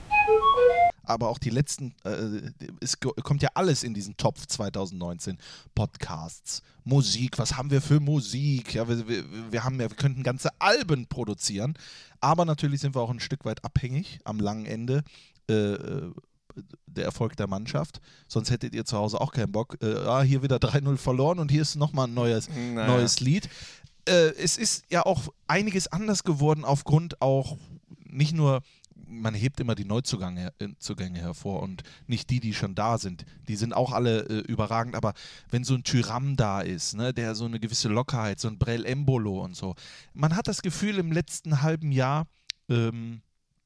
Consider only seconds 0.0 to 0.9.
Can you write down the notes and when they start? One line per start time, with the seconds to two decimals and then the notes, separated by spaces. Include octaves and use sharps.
0.11 G#5
0.27 A4
0.41 C#6
0.55 B4
0.69 F5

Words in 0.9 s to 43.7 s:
Aber auch die letzten, äh, es kommt ja alles in diesen Topf 2019. Podcasts, Musik, was haben wir für Musik? Ja, wir, wir, wir haben ja, wir könnten ganze Alben produzieren. Aber natürlich sind wir auch ein Stück weit abhängig am langen Ende. Äh, äh, der Erfolg der Mannschaft. Sonst hättet ihr zu Hause auch keinen Bock. Äh, ah, hier wieder 3-0 verloren und hier ist nochmal ein neues, Naja. neues Lied. Äh, es ist ja auch einiges anders geworden aufgrund auch nicht nur, man hebt immer die Neuzugänge äh, Zugänge hervor und nicht die, die schon da sind. Die sind auch alle äh, überragend, aber wenn so ein Tyram da ist, ne, der so eine gewisse Lockerheit, so ein Brell Embolo und so, man hat das Gefühl, im letzten halben Jahr ähm,